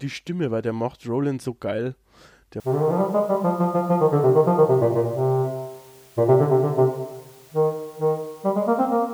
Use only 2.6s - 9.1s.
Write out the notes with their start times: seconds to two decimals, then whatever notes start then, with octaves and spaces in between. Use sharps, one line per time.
2.66 C3
2.74 D3
2.83 D#3
2.90 F3
2.98 G3
3.14 G#3
3.29 G3
3.44 F3
3.60 F3
3.74 F3
3.90 F3
4.01 D#3
4.12 D3
4.24 C3
4.35 D#3
4.47 F3
4.58 D#3
4.69 C3
4.81 A#2
4.95 A#2
5.11 C3
6.18 A#2
6.28 C3
6.40 D3
6.51 C3
6.63 D3
6.78 C3
7.54 D#3
7.99 D#3
8.45 G3
8.56 G#3
8.67 A#3
8.79 C4
8.90 A#3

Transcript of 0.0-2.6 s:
die Stimme, weil der macht Roland so geil. Der